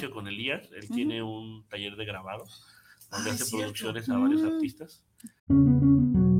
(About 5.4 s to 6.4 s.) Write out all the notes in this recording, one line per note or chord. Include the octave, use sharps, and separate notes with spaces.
E2 C#3 C#4
B3
C#4
B3
E2 B2 F#3